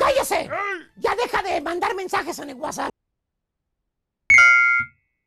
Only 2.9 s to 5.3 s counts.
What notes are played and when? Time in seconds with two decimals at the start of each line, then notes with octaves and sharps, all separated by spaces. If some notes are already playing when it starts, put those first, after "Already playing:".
4.30 C#7
4.34 C7
4.38 F6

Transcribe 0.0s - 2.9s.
¡Cállese! Ya deja de mandar mensajes en el WhatsApp.